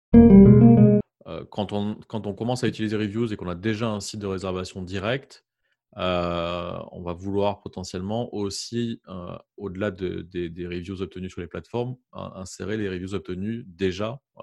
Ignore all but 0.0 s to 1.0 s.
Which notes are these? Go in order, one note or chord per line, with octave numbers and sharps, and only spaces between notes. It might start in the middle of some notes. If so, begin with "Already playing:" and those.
E1 A#3
G3
B2 G#3
A#3
G#3